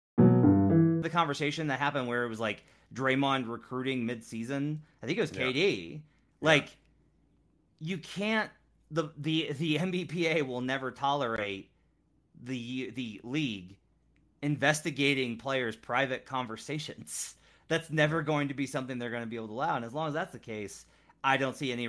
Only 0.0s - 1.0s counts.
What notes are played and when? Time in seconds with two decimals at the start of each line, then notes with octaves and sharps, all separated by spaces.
0.18 B2 F#3
0.43 G2
0.70 E3